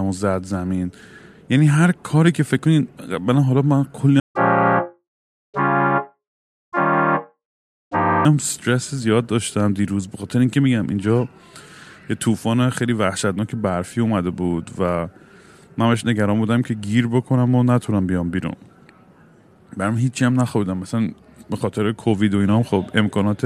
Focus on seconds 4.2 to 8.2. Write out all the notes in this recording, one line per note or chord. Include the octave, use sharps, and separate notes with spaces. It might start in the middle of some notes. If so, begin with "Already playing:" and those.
A#2 F3 G#3 C#4 G4
C#3 G3 C#4 F4
D#3 G3 C#4 F4
G2 F3 A#3 D#4 G4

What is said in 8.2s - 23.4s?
هم استرس زیاد داشتم دیروز به خاطر اینکه میگم اینجا یه طوفان خیلی وحشتناک برفی اومده بود و من بهش نگران بودم که گیر بکنم و نتونم بیام بیرون. برام هیچی هم نخوردم. مثلا به خاطر کووید و اینا هم خب امکانات